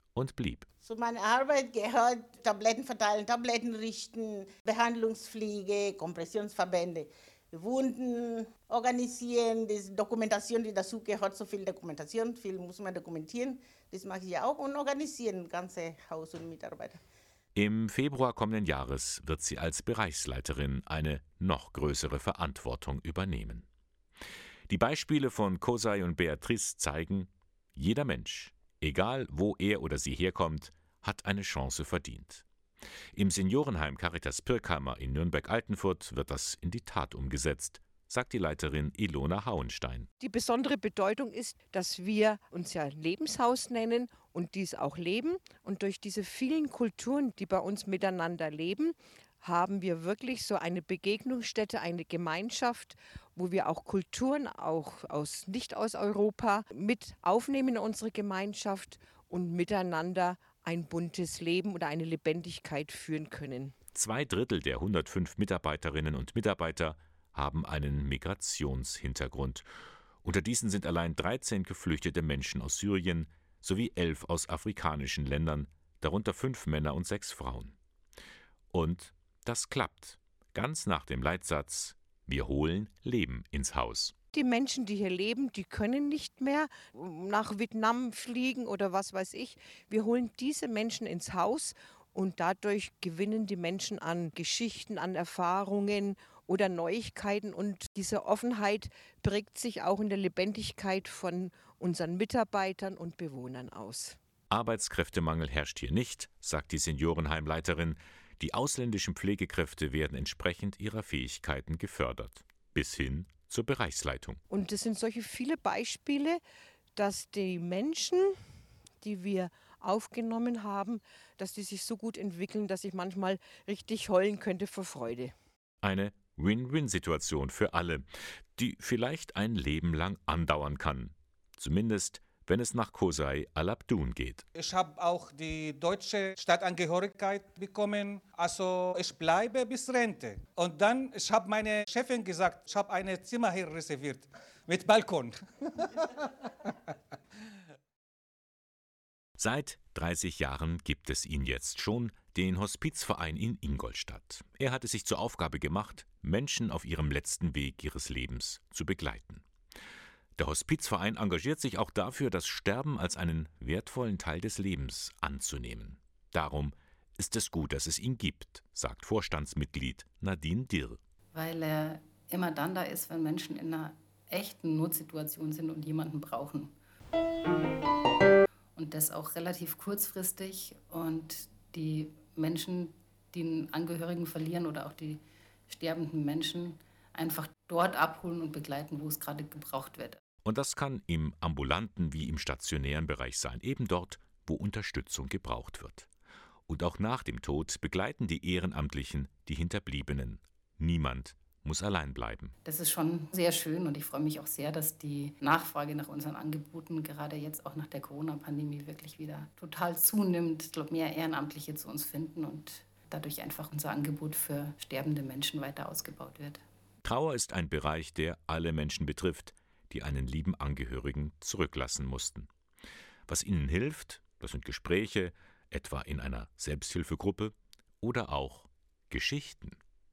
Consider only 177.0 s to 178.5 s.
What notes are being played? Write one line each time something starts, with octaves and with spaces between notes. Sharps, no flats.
E4
D#3 F3
C4 A#4
D4 B5
A#5
G3 B6